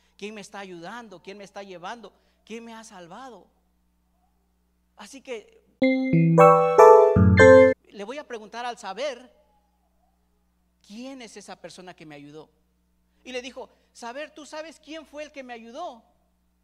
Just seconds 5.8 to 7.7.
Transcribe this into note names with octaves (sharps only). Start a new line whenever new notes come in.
C4 C7
E3
B4 D5 G5 C#6 E6
G#4 A4 B4 E5 A5 D6
F#2 A2
C4 A4 C5 G6 A6 C7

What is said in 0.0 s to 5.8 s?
quién me está ayudando, quién me está llevando, quién me ha salvado. Así que